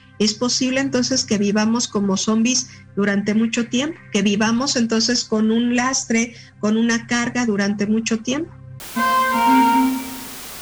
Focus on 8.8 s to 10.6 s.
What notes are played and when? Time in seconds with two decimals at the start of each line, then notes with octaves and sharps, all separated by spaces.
8.96 A#3 C5
9.33 A#3 A#4
9.47 C4
9.60 A#3
9.73 C4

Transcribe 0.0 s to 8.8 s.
es posible entonces que vivamos como zombies durante mucho tiempo, que vivamos entonces con un lastre, con una carga durante mucho tiempo.